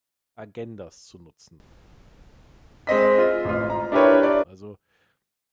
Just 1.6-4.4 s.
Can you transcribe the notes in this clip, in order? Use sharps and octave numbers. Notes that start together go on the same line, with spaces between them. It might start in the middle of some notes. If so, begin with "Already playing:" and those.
G#3 C4 D#5 B6
F4
A1 F4
A#5
D4 E4 G4 A#4 B4 C#5
D5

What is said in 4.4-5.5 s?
Also